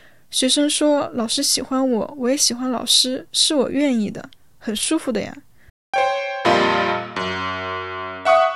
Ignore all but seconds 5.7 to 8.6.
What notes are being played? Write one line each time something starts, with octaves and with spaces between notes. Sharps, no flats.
C5 C#5 G5
F2 A#2 G3 F4 D#5 B5
F#2
E5 F#5 C#6 D#6 F#6